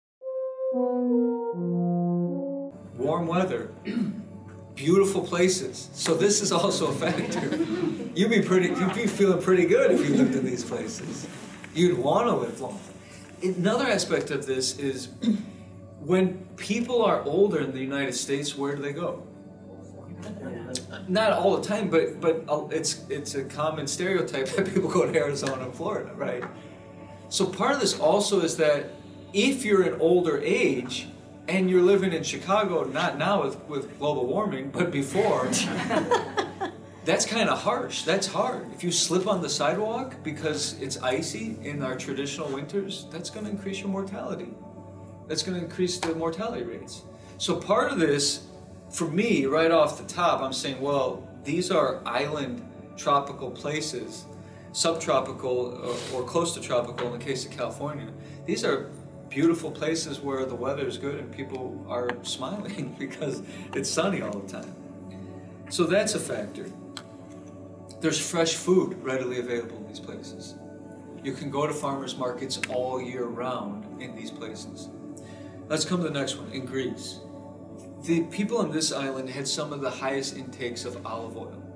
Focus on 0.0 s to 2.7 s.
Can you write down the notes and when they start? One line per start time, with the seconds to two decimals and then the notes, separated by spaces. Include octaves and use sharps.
0.23 C5
0.73 B3
1.09 A#4
1.54 F3
2.28 C#4